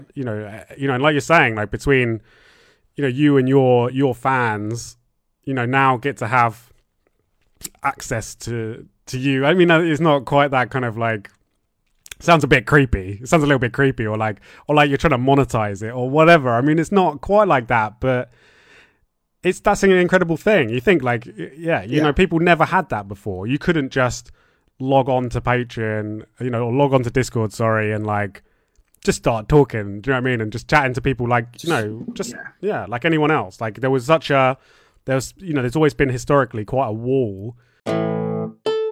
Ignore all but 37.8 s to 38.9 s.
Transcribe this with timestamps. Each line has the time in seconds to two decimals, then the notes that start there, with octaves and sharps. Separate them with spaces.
37.87 A2 E3
38.66 A4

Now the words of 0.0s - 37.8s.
you know, uh, you know, and like you're saying, like between you know you and your your fans, you know, now get to have access to to you. I mean, it's not quite that kind of like sounds a bit creepy. It sounds a little bit creepy, or like, or like you're trying to monetize it, or whatever. I mean, it's not quite like that, but it's that's an incredible thing. You think like, yeah, you yeah. know, people never had that before. You couldn't just log on to Patreon, you know, or log on to Discord, sorry, and like just start talking. Do you know what I mean? And just chatting to people like, you know, just yeah. yeah, like anyone else. Like there was such a there's you know, there's always been historically quite a wall